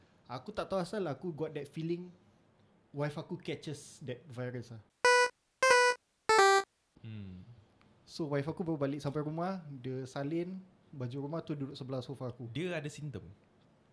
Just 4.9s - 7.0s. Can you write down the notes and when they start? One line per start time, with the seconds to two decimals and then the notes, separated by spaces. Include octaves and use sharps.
5.05 B4
5.63 C5
5.70 B4
6.29 A4
6.38 G4